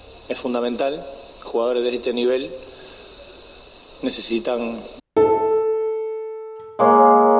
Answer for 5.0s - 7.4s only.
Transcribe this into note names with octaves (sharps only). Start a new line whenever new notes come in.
A4
G#3 A#3 C#5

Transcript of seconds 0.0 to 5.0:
es fundamental. Jugadores de este nivel necesitan